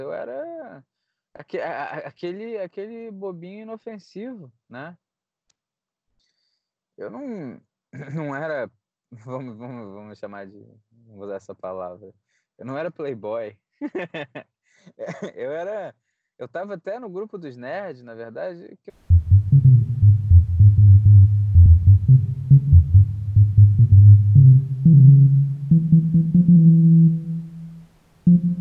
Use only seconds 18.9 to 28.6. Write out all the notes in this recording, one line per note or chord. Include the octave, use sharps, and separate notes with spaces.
F2
G2
C#3
C3
A#2
G#2
F2
G#2
G#2
G2
G#2
G2
F2
E2
G2
C3
C#3
F2
G2
G#2
G#2
A#2
G2
G#2
C#3
C3
E3
C#3
C3
C#3
E3
E3
E3
F3
F3
E3
F3